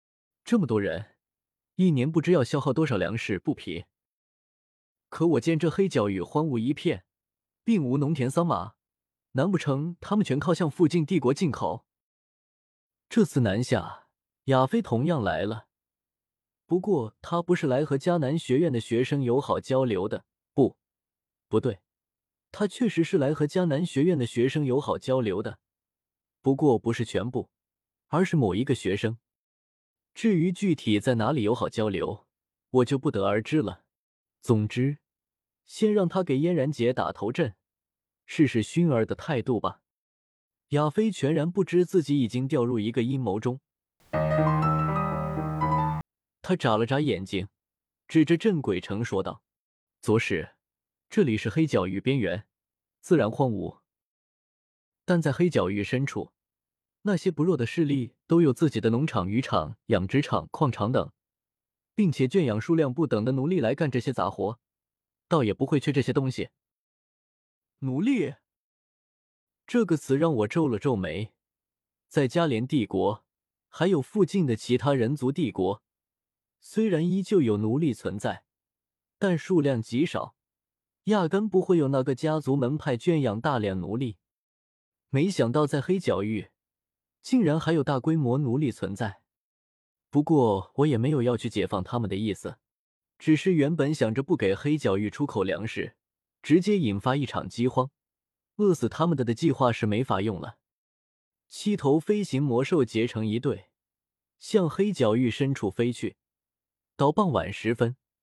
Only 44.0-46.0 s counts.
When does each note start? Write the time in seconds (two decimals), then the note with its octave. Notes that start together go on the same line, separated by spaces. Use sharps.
44.13 D#2 D#5
44.31 D#5
44.38 D#3
44.47 C6
44.62 D#2 E6
44.79 E6
44.88 G3
44.96 D#6
45.12 D#2
45.37 D#3
45.61 D#2 B5
45.71 B5
45.78 A5